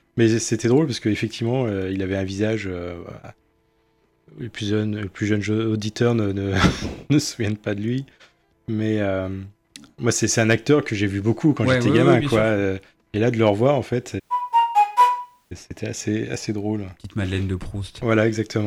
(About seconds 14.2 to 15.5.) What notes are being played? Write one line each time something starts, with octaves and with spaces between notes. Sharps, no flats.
B5
A#5
G#5
B5